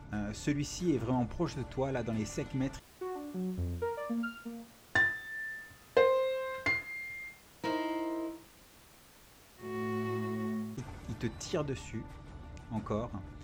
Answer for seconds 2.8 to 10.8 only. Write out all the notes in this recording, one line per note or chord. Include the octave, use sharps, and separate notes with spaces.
F#4
D4
F#3
F2
A#4
D5
A#3
F6
A#3
A6
C5
C7
D#4 E4 A#4 C5
A2 F#4